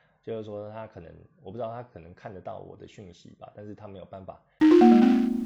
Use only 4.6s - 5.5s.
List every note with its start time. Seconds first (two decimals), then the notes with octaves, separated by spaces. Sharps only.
4.61 D#4
4.71 F4
4.81 A#3
4.91 G#3
5.02 C4